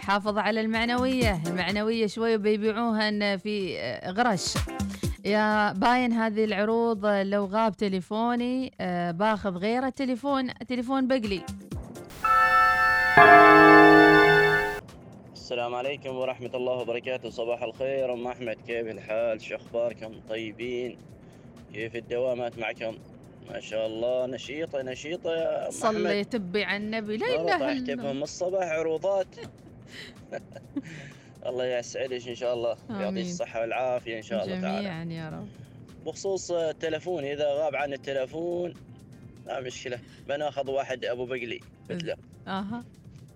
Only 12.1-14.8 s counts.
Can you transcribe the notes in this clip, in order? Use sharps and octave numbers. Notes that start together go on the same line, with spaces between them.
C5 F#5 A5 E6
D#3 G#4 E5 F5 C6 D6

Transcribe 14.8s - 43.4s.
السلام عليكم ورحمة الله وبركاته. صباح الخير أم أحمد. كيف الحال؟ شو أخباركم؟ طيبين؟ كيف الدوامات معكم؟ ما شاء الله. نشيطة نشيطة يا أم صلي تبي على النبي. لا إله إلا الله. الصباح عروضات الله يسعدك إن شاء الله. يعطيك الصحة والعافية إن شاء الله تعالى. جميعا يا رب. بخصوص التلفون إذا غاب عن التلفون لا مشكلة. بناخذ واحد أبو بقلي. مثله أها.